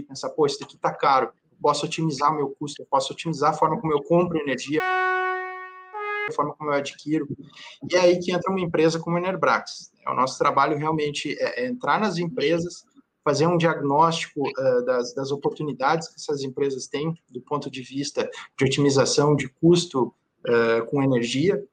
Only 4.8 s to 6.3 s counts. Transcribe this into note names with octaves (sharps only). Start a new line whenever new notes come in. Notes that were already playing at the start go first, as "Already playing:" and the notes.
Already playing: F#4
G#4